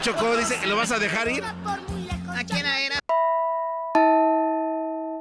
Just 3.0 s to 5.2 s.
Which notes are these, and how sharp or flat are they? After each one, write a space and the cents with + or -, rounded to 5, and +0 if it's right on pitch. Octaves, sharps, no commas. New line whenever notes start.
E5 +0 B5 -5
E4 -40 E5 -45 A5 +0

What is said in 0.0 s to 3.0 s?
Chocó dice que lo vas a dejar ir. ¿A quién eras?